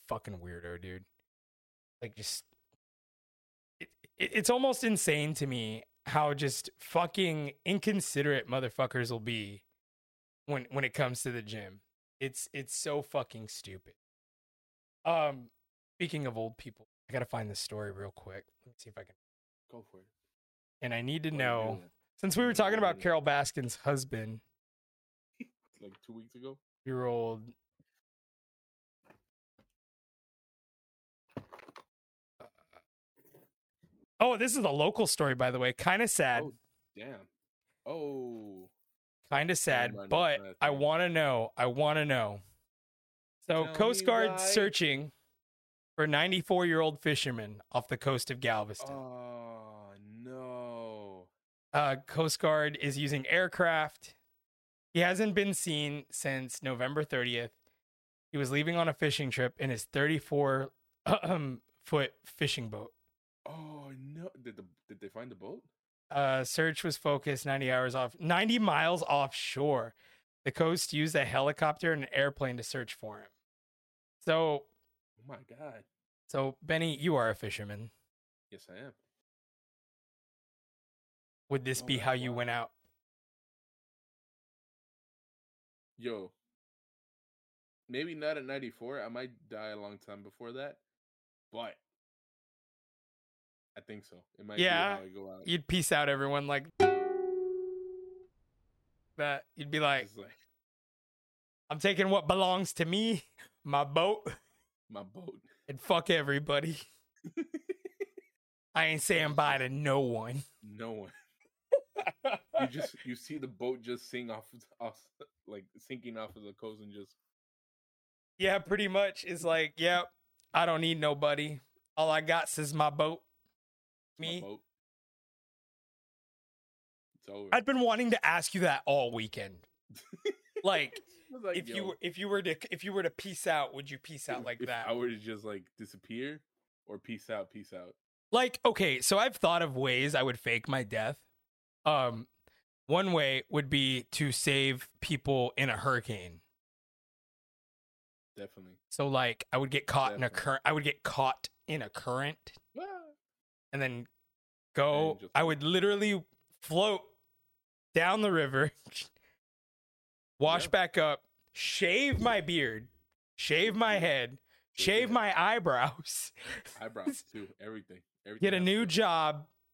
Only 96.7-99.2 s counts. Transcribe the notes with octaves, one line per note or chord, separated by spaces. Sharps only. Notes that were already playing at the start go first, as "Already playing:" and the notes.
F#4 G4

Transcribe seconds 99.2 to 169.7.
that. You'd be like, like I'm taking what belongs to me, my boat, my boat. and fuck everybody. I ain't saying bye to no one. No one. you just you see the boat just sink off off like sinking off of the coast and just Yeah, pretty much. It's like, yep, I don't need nobody. All I got is my boat. my Me. boat. It's over. I'd been wanting to ask you that all weekend. Like, like, if you yo, were if you were to if you were to peace out, would you peace out like if that? I were to just like disappear or peace out, peace out. like okay so i've thought of ways i would fake my death um one way would be to save people in a hurricane Definitely. so like i would get caught in a current i would get caught in a current Ah. and then go And just- i would literally float down the river wash Yeah. back up shave my beard shave my head shave my eyebrows Eyebrows too. Everything. Everything. get a new job